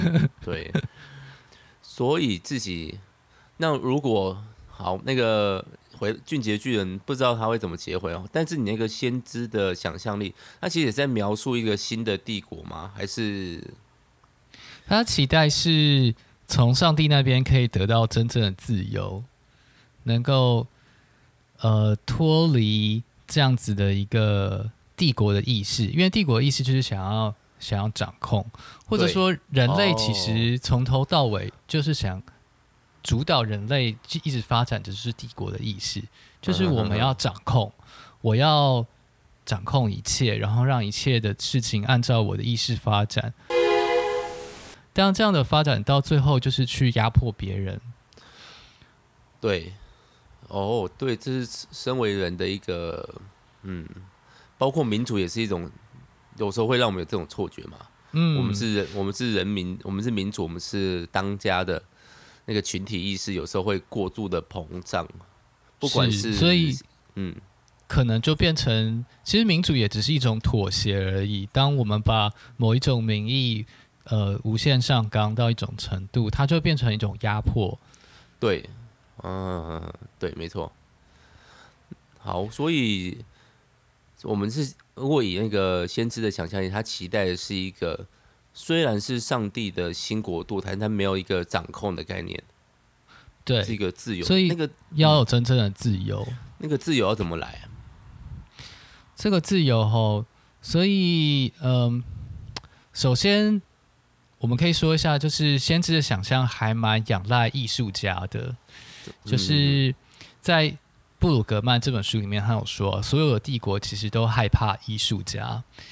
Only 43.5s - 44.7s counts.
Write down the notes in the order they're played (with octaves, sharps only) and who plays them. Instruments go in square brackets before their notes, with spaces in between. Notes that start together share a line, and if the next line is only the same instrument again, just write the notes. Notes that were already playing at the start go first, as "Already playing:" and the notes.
Already playing: [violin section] F4 G#4 B4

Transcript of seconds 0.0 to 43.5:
对，所以自己那如果好那个。回俊杰巨人不知道他会怎么结回哦，但是你那个先知的想象力，他其实也在描述一个新的帝国吗？还是他期待是从上帝那边可以得到真正的自由，能够呃脱离这样子的一个帝国的意识，因为帝国的意识就是想要想要掌控，或者说人类其实从头到尾就是想。主导人类一直发展的就是帝国的意识，就是我们要掌控，我要掌控一切，然后让一切的事情按照我的意识发展。